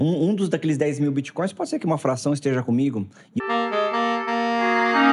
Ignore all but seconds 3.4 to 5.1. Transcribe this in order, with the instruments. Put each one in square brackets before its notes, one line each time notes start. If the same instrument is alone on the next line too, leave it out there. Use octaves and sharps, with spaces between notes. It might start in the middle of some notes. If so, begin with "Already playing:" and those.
Already playing: [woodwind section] G4 A4
[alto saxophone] A#3
G#3
A#3
A#3
[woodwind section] F#4 G#4
C#4 D#4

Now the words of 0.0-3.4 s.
Um, um, dos daqueles 10 mil bitcoins pode ser que uma fração esteja comigo e